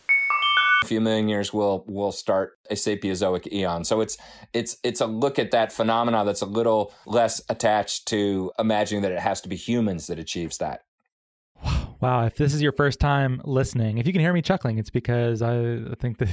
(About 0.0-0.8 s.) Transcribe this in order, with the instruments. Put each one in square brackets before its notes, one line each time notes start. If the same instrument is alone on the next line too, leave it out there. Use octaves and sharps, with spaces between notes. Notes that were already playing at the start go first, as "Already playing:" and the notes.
[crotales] C#7
D6
G7
F#6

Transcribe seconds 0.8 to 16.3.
few million years will will start a Sapiezoic eon. So it's it's it's a look at that phenomena that's a little less attached to imagining that it has to be humans that achieves that. Wow, if this is your first time listening, if you can hear me chuckling, it's because I think that